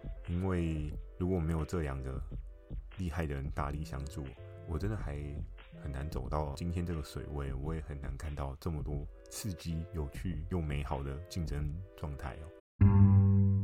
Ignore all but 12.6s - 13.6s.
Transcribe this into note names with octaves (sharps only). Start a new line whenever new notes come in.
G2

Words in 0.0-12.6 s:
因为如果没有这样的厉害的人大力相助，我真的还很难走到今天这个水位，我也很难看到这么多刺激、有趣又美好的竞争状态哦。